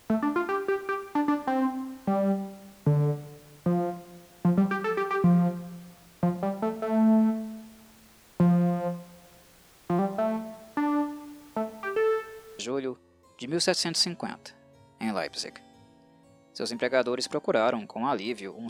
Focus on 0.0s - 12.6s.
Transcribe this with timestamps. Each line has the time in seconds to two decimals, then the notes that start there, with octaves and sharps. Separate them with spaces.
0.10 A3
0.23 D4
0.36 F4
0.49 G4
0.68 G4
0.89 G4
1.15 D4
1.28 D4
1.47 C4
2.07 G3
2.86 D3
3.66 F3
4.45 F3
4.57 G3
4.71 G4
4.84 A4
4.97 G4
5.11 G4
5.24 F3
6.23 F3
6.43 G3
6.62 A3
6.82 A3
8.40 F3
9.89 F3
9.99 G3
10.18 A3
10.77 D4
11.56 A3
11.83 G4
11.96 A4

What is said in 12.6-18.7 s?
julho de 1750, em Leipzig. Seus empregadores procuraram, com alívio, um